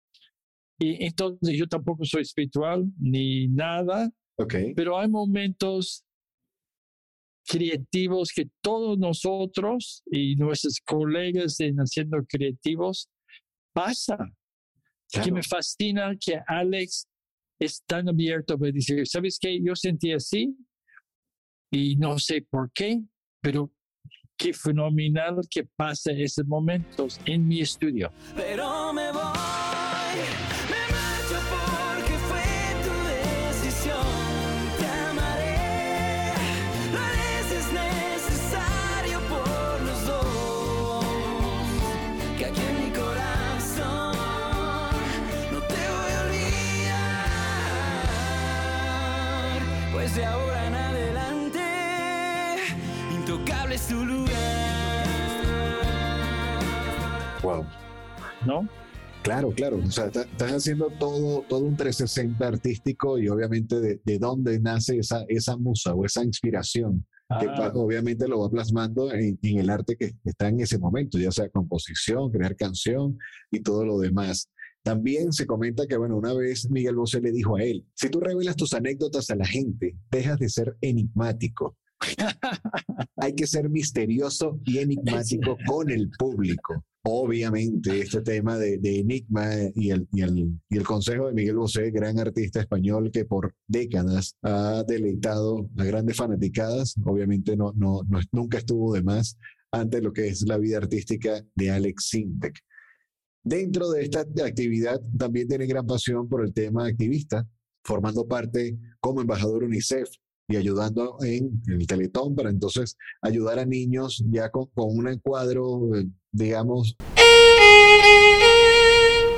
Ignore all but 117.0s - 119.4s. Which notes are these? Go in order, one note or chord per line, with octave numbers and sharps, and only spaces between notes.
A#4
G#4
G#4
A#4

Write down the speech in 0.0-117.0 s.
Y entonces yo tampoco soy espiritual ni nada, Ok. pero hay momentos creativos que todos nosotros y nuestros colegas en haciendo creativos pasa. Que Claro. me fascina que Alex es tan abierto para decir, ¿sabes qué? Yo sentí así y no sé por qué, pero qué fenomenal que pasa esos momentos en mi estudio. Pero me voy, Claro, claro. O sea, está- estás haciendo todo, todo un 360 artístico y obviamente de, de dónde nace esa, esa musa o esa inspiración que Ah, obviamente lo va plasmando en, en el arte que está en ese momento, ya sea composición, crear canción y todo lo demás. También se comenta que, bueno, una vez Miguel Bosé le dijo a él, si tú revelas tus anécdotas a la gente, dejas de ser enigmático. Hay que ser misterioso y enigmático con el público. Obviamente, este tema de, Enigma y el, y, el, y el consejo de Miguel Bosé, gran artista español que por décadas ha deleitado a grandes fanaticadas, obviamente no, no, nunca estuvo de más ante lo que es la vida artística de Alex Sintek. Dentro de esta actividad también tiene gran pasión por el tema activista, formando parte como embajador UNICEF y ayudando en el Teletón para entonces ayudar a niños ya con, con un encuadro, eh, digamos,